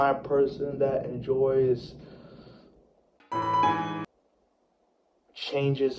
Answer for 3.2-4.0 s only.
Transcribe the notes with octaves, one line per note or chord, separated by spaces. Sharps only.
A2 E3 B5
B5
B5
G#2 E3 G#5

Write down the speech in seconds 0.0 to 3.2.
I a person that enjoys